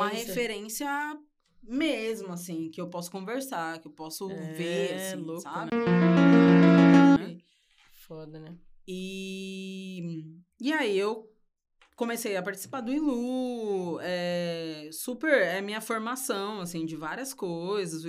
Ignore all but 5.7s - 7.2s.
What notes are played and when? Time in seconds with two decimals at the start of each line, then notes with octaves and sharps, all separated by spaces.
5.72 A#3
5.87 F3
6.02 E4
6.17 C#4
6.33 A#3
6.48 F3
6.63 E4
6.78 C#4
6.94 C#4